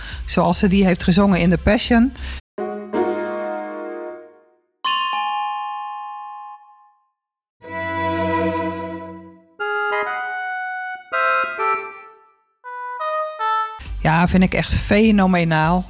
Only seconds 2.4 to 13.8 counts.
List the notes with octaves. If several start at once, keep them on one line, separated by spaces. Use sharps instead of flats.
G#3 F#4
G#3 A#3 D#4 F4 F#4
C6 C#6 A6 D#7 F7 G7
G#5
F#2 E4 B4
G#4 F6
G#4 D#5 B5 C6
F#5
C5 E5 D#6 F6
G4 A4 G5
B4
D#5
A4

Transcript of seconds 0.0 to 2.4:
zoals ze die heeft gezongen in The Passion...